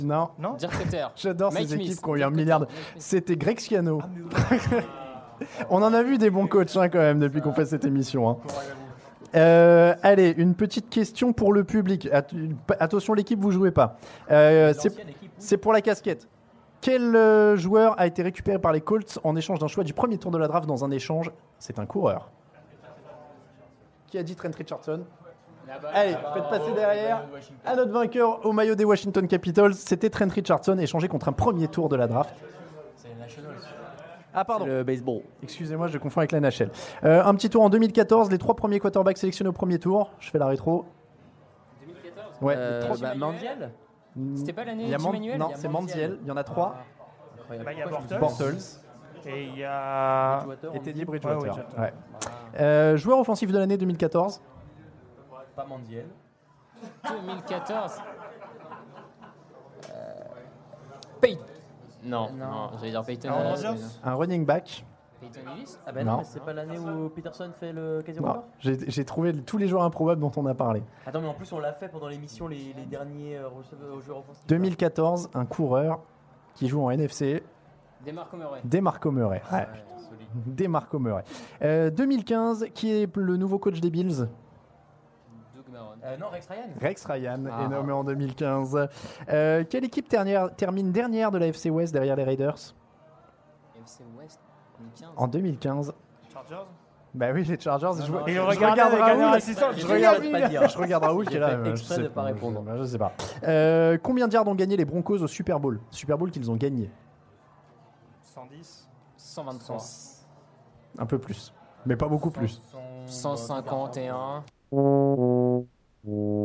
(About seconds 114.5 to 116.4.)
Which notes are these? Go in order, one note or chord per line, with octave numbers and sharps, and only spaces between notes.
C#3
B2
G#2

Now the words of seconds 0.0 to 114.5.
Non. Non Dirk. J'adore Mike ces équipes Smith. qui ont eu un Dirk milliard. de-. C'était Greg Schiano. On en a vu des bons coachs hein, quand même depuis qu'on fait cette émission. hein. Euh, allez, une petite question pour le public. At- attention, l'équipe, vous jouez pas. Euh, c'est c'est pour la casquette. Quel euh, joueur a été récupéré par les Colts en échange d'un choix du premier tour de la draft dans un échange? C'est un coureur. Qui a dit Trent Richardson? Allez, faites passer derrière. À notre vainqueur au maillot des Washington Capitals, c'était Trent Richardson échangé contre un premier tour de la draft. C'est les Nationals. Ah pardon. Le baseball. Excusez-moi, je confonds avec la NHL. Euh, un petit tour en 2014, les trois premiers quarterbacks sélectionnés au premier tour. Je fais la rétro. 2014 Ouais. Euh, trois- bah, Mandiel C'était pas l'année Man- Non, c'est. Manziel. Il y en a trois. Bah, il y a Bortles. Bortles. Et il y a. Et Teddy Ouais, Bridgewater. Ouais. Euh, joueur offensif de l'année 2014. Pas Mandiel. 2014. Euh, Peyton. Non, non, j'allais dire Peyton. Aaron euh, Rodgers non. Un running back. Peyton Ellis Ah ben Non. non, c'est pas l'année où Peterson fait le quasi Non, J'ai trouvé tous les joueurs improbables dont on a parlé. Attends, mais en plus on l'a fait pendant l'émission les, les derniers euh, receveurs- joueurs offensifs. 2014, un coureur qui joue en NFC. Demarco Murray. Demarco Murray. Ouais. Demarco Murray. Euh, 2015, qui est le nouveau coach des Bills? Euh, non, Rex Ryan. Rex Ryan Ah. est nommé en 2015. Euh, quelle équipe dernière- termine dernière de la FC West derrière les Raiders? FC West 2015. en 2015 Chargers? Bah oui, les Chargers. je, non, je- il je regardait regarde Raoul. Je regarde, exprès je regarde Raoul qui est là. fait euh, je exprès sais de pas je- répondre. Je, sais pas. Euh, combien de yards ont gagné les Broncos au Super Bowl? Super Bowl qu'ils ont gagné 110 123. Un peu plus. Mais pas beaucoup plus. 151.